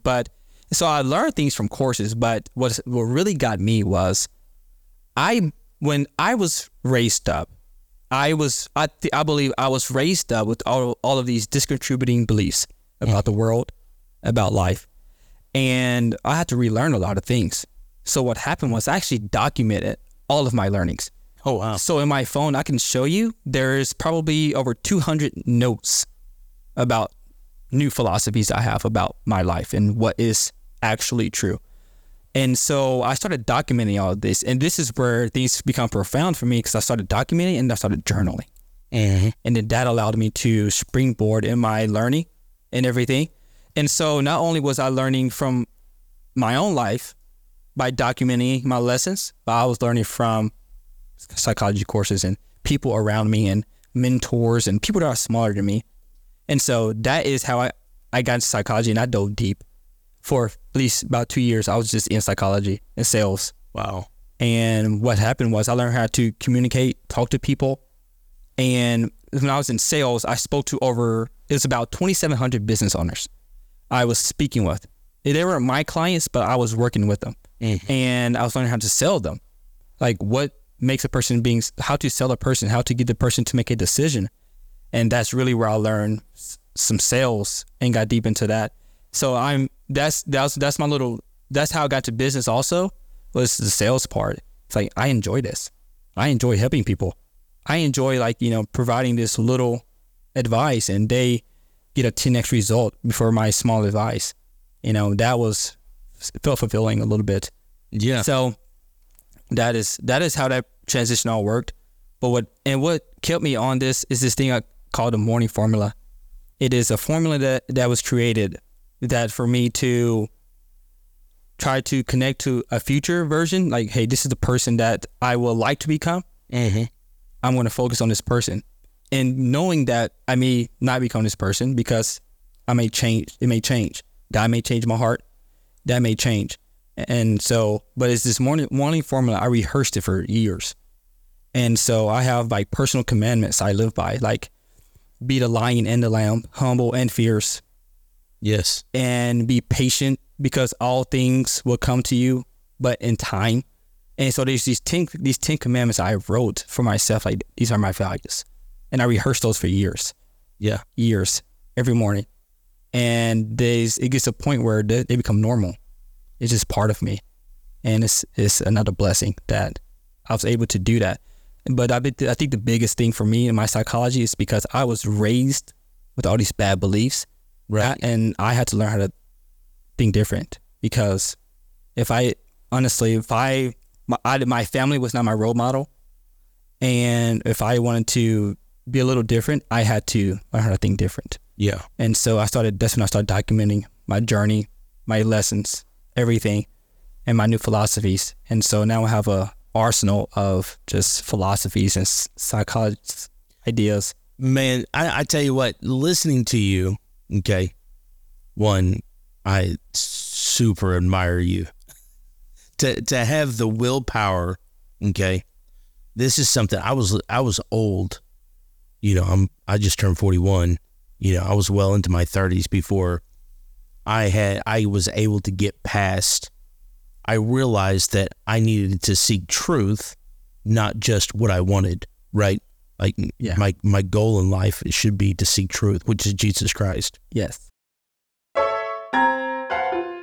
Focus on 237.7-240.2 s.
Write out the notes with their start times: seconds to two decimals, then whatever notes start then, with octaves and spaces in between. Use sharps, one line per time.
238.55 A4 C#5 E5
239.13 C4 A#5 G#6
239.70 B4 C5 F5 F#5 A5
239.92 F4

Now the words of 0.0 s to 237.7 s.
But so I learned things from courses. But what what really got me was, I when I was raised up, I was I th- I believe I was raised up with all all of these discontributing beliefs about the world, about life, and I had to relearn a lot of things. So what happened was I actually documented all of my learnings. Oh wow. So in my phone, I can show you there's probably over 200 notes about new philosophies I have about my life and what is actually true. And so I started documenting all of this, and this is where things become profound for me because I started documenting and I started journaling, Mhm. and then that allowed me to springboard in my learning and everything. And so not only was I learning from my own life by documenting my lessons, but I was learning from psychology courses and people around me and mentors and people that are smaller than me. And so that is how I, I got into psychology and I dove deep for at least about two years. I was just in psychology and sales. Wow. And what happened was I learned how to communicate, talk to people. And when I was in sales, I spoke to over, it was about 2,700 business owners I was speaking with. They weren't my clients, but I was working with them. Mm-hmm. And I was learning how to sell them. Like what makes a person being, how to sell a person, how to get the person to make a decision. And that's really where I learned s- some sales and got deep into that. So I'm, that's, that's, that's my little, that's how I got to business also was the sales part. It's like, I enjoy this. I enjoy helping people. I enjoy like, you know, providing this little advice and they get a 10x result before my small advice. You know, that was felt fulfilling a little bit. Yeah. So that is that is how that transition all worked. But what and what kept me on this is this thing I call the morning formula. It is a formula that that was created that for me to try to connect to a future version. Like, hey, this is the person that I would like to become. Mm-hmm. I'm going to focus on this person, and knowing that I may not become this person because I may change. It may change. God may change my heart. That may change. And so, but it's this morning morning formula. I rehearsed it for years, and so I have like personal commandments I live by, like be the lion and the lamb, humble and fierce, Yes. and be patient because all things will come to you, but in time. And so there's these ten these ten commandments I wrote for myself. Like these are my values, and I rehearsed those for years, Yeah. years every morning. And there's it gets to a point where they, they become normal. It's just part of me, and it's it's another blessing that I was able to do that. But I, I think the biggest thing for me in my psychology is because I was raised with all these bad beliefs, Right. and I had to learn how to think different because if I honestly, if I my, I my family was not my role model, and if I wanted to be a little different, I had to learn how to think different. Yeah. And so I started. That's when I started documenting my journey, my lessons, everything, and my new philosophies. And so now I have a arsenal of just philosophies and psychology ideas. Man, I, I tell you what, listening to you, okay, one, I super admire you. to to have the willpower, okay. This is something I was I was old. You know, I'm I just turned 41. You know, I was well into my 30s before I had I was able to get past I realized that I needed to seek truth, not just what I wanted, right? Like Yeah. my my goal in life should be to seek truth, which is Jesus Christ, Yes.